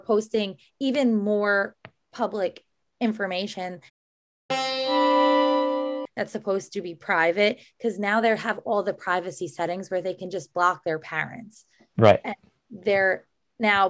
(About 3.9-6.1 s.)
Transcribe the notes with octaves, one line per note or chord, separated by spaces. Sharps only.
C4
D4 B5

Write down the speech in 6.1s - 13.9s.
that's supposed to be private because now they have all the privacy settings where they can just block their parents. Right. And they're now